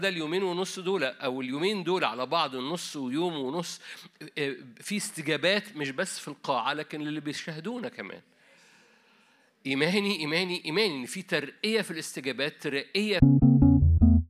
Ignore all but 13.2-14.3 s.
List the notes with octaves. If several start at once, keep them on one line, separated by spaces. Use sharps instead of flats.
C#3 B3 C#4
C#3 A#3 C4
E2 B3 C#4
E2
E2 A3 B3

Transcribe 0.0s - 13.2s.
ده اليومين ونص دول أو اليومين دول على بعض النص ويوم ونص آه، في استجابات مش بس في القاعة لكن للي بيشاهدونا كمان. إيماني إيماني إيماني إن في ترقية في الاستجابات ترقية